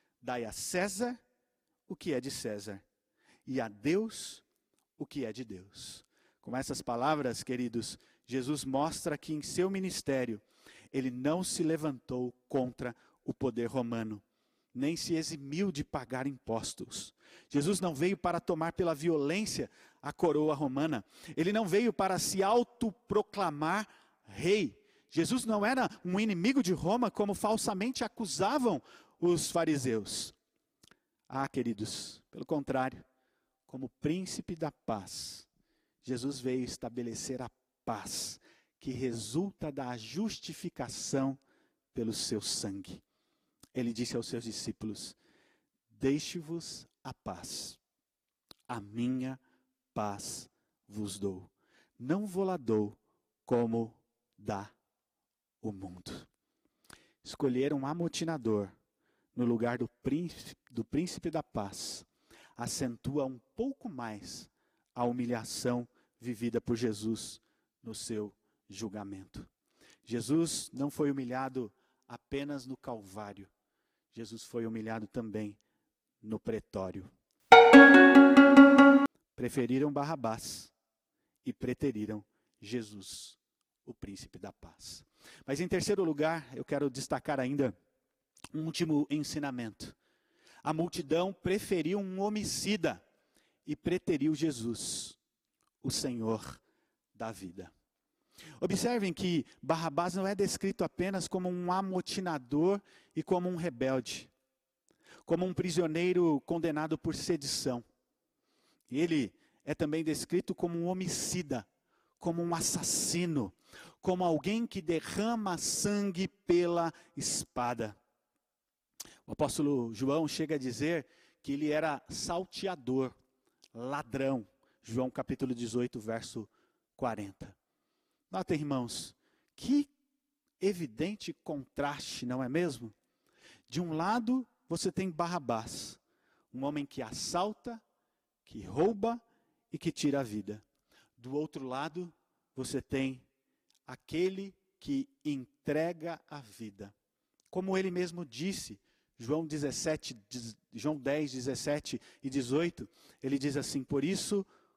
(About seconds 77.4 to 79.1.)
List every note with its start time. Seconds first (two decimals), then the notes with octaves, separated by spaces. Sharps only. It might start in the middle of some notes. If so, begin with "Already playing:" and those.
77.52 A#4 F#5
77.73 C#4 C#5
77.94 F#4
78.15 C#4
78.37 C#4
78.57 C#4
78.78 C#4